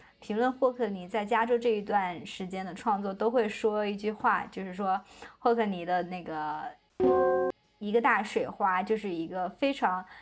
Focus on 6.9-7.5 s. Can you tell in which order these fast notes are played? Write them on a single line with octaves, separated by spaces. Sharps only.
F#4 C4 C5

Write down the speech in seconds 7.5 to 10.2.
一个大水花，就是一个非常